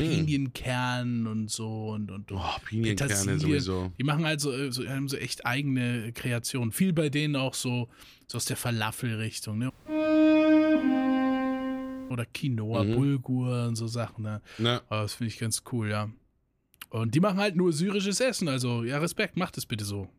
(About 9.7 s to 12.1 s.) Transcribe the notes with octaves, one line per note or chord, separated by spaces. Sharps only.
D#4
C4